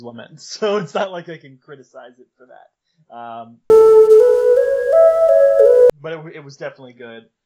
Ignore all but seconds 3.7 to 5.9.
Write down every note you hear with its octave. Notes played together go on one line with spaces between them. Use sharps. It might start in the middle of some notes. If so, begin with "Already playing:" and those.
Already playing: A4
A4
B4
C#5
E5
C#5
A4
B4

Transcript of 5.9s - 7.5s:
but it, it was definitely good.